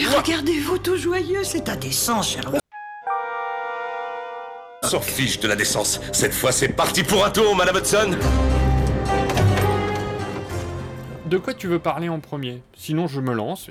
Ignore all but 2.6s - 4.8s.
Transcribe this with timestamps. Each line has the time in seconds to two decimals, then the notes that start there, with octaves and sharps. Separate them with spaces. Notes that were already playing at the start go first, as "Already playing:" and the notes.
2.73 G#5
3.07 A#4 B4 F5 G5 D6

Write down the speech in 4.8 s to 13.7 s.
s'en fiche de la décence. Cette fois, c'est parti pour un tour, Madame Hudson De quoi tu veux parler en premier? Sinon, je me lance.